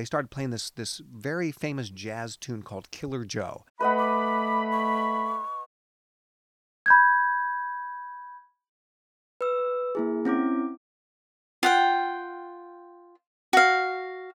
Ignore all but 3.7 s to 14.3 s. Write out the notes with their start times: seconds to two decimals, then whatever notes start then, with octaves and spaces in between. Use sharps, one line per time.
3.80 A3 B4 D#5 F#5 B5
3.99 D6
4.72 C#6
6.86 B5 G6 G#6
9.41 B4 E6
9.95 A#3 E4 G#4
10.25 C4 C#4 E4 D6
11.63 F4 F#5 G5
13.53 F#4 F5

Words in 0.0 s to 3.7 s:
started playing this this very famous jazz tune called Killer Joe.